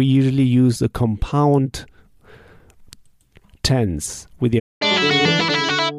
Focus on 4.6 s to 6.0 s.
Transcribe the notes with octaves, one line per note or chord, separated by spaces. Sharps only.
G#3 D4
F#3
E4
D3
C#3 F#4
D3
E3 D4
E3 E4
D3 D4
C#3 E4
D3 F#4
E4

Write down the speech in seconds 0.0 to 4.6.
usually use the compound tense with the